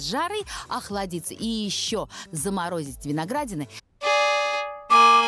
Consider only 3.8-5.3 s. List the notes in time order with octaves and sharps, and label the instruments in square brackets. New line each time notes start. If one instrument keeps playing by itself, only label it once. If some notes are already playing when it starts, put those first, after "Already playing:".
[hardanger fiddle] G#4 D5
[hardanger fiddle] A#3 G#5 [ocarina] D6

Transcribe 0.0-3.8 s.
жары, охладиться. И еще заморозить виноградины